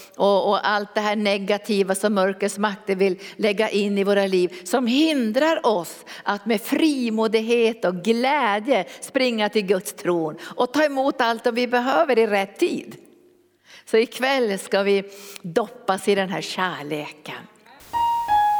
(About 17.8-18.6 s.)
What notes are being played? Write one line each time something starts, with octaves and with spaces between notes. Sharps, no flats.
A#5
G#5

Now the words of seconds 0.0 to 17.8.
och, och, allt det här negativa som mörkrets makter vill lägga in i våra liv. Som hindrar oss att med frimodighet och glädje springa till Guds tron och ta emot allt vi behöver i rätt tid. Så ikväll ska vi doppas i den här kärleken.